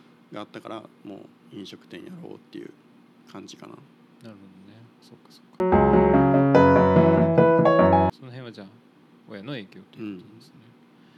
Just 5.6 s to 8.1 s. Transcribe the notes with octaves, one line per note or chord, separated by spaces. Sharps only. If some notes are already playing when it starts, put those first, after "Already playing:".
Already playing: F#3
C#2 G#4
F#3
C#3
C#3
F#2 B4
F#2
E3
E3
E3 B4
E3
C#5
F#2
G#5